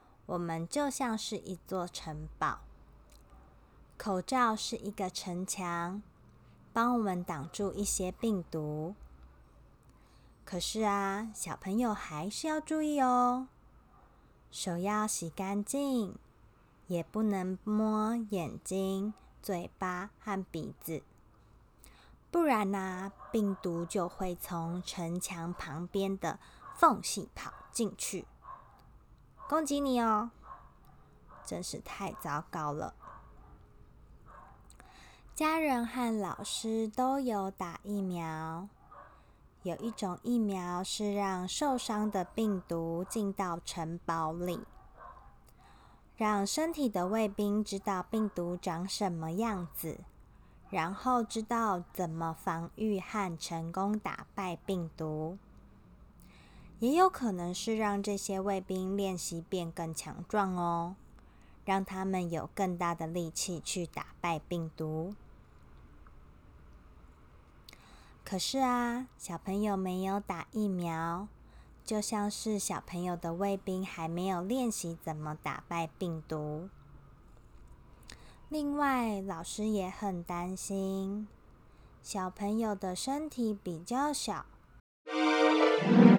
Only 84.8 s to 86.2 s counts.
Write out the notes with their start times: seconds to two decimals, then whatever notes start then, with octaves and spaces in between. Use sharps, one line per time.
85.05 D#4 A#4 C5 F#5 D6
85.45 A4 B4 D5 E5 F5
85.77 D#3 F3 G3 A#3 B3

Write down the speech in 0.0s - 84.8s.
我们就像是一座城堡。口罩是一个城墙，帮我们挡住一些病毒。可是啊，小朋友还是要注意哦，手要洗干净，也不能摸眼睛。嘴巴和鼻子，不然呢，病毒就会从城墙旁边的缝隙跑进去，攻击你哦！真是太糟糕了。家人和老师都有打疫苗，有一种疫苗是让受伤的病毒进到城堡里。让身体的卫兵知道病毒长什么样子，然后知道怎么防御和成功打败病毒。也有可能是让这些卫兵练习变更强壮哦，让他们有更大的力气去打败病毒。可是啊，小朋友没有打疫苗。就像是小朋友的卫兵还没有练习怎么打败病毒。另外，老师也很担心，小朋友的身体比较小，